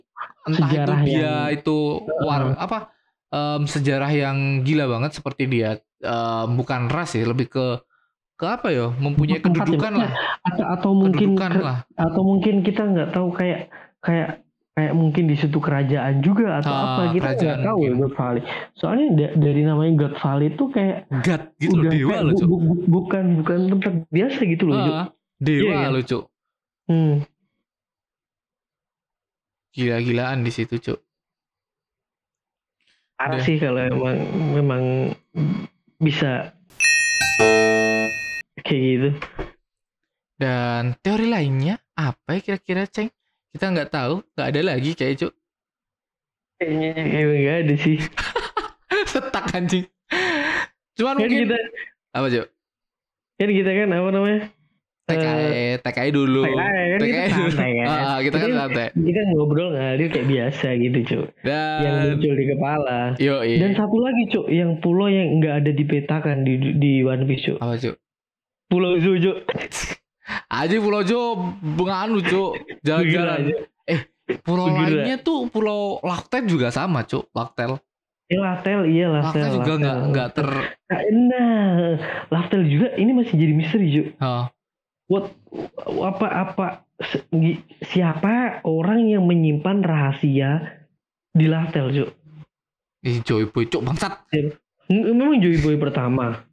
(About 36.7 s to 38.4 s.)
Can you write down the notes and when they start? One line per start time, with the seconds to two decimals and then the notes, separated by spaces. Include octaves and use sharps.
36.80 A#6 D#7 E7
37.21 G5
37.40 A2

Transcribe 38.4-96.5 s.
kayak gitu. dan teori lainnya apa ya kira-kira Ceng kita nggak tahu nggak ada lagi kayak Cuk Kayaknya emang nggak ada sih. setak anjing cuman Kan mungkin kita apa Cuk kan kita kan apa namanya TKI, TKI dulu. TKI kan TKI kita dulu. santai kan. Ah, kita kan santai. kita ngobrol ngalir kayak biasa gitu cuk yang Dan muncul di kepala yo dan satu lagi cuk yang pulau yang nggak ada dipetakan di di One Piece cuk apa cuk? Pulau cuk Aja Pulau Jo benganu cuk, jalan-jalan. aja. Pulau Gila. lainnya tuh Pulau Laktel juga sama cuk, Laktel. Ya Laftel iya Laftel. Laktel juga nggak nggak ter. Nah, Laftel juga ini masih jadi misteri Ju. Oh, What apa apa siapa orang yang menyimpan rahasia di Laftel Ju? ih Joy Boy cuk bangsat. Memang Joy Boy pertama.